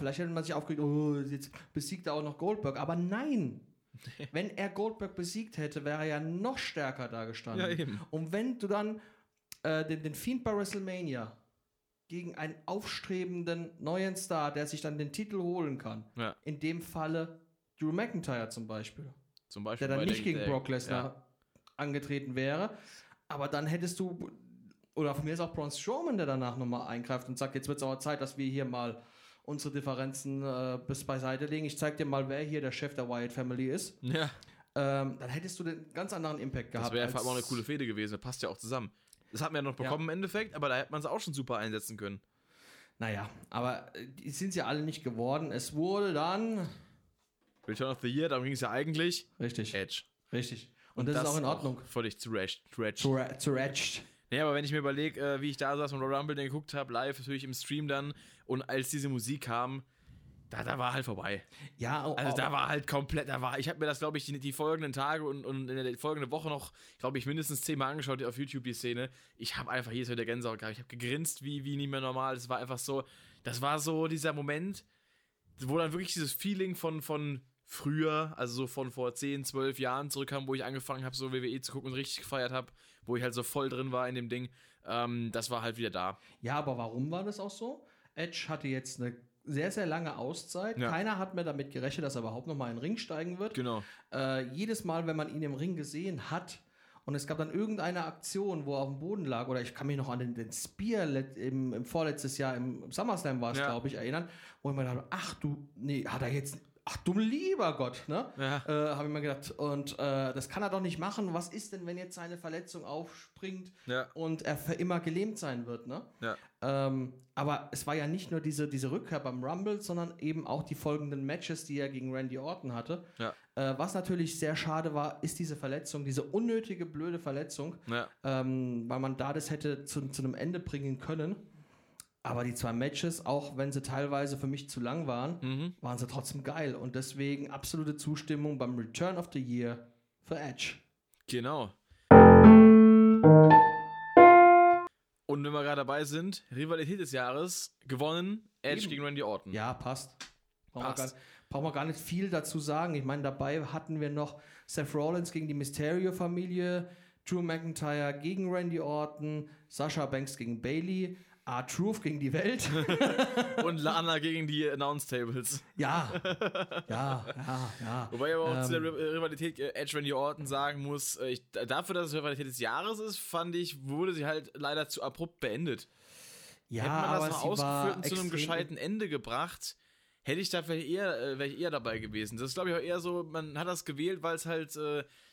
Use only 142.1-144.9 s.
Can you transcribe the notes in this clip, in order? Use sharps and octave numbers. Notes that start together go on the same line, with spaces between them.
F1
A3
D#3
A5
F4